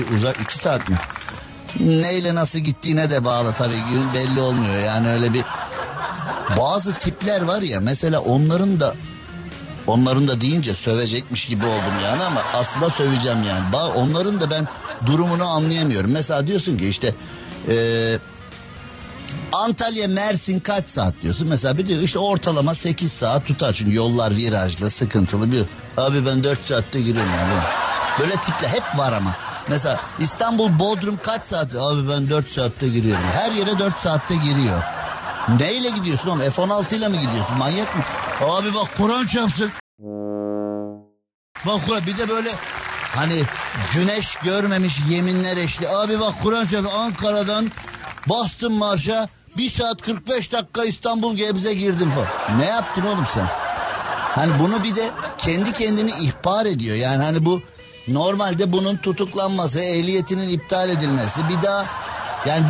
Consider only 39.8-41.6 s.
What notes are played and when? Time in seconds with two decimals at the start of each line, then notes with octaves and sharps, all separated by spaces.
40.01 G#2